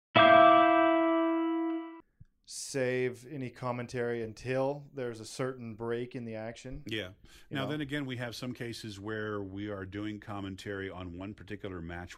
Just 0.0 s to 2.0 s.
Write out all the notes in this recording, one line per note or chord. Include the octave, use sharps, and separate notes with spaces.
E4 E5 F5 D6 G6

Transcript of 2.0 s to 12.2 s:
save any commentary until there's a certain break in the action. Yeah. Now, know? then again, we have some cases where we are doing commentary on one particular match